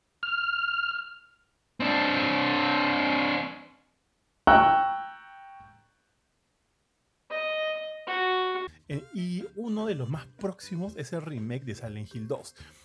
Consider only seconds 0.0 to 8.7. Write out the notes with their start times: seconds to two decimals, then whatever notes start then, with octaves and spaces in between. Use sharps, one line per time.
0.23 F6
1.80 C4 D4
4.47 G5 A#5 C#6 E6 F#6
7.30 D#5
8.07 F#4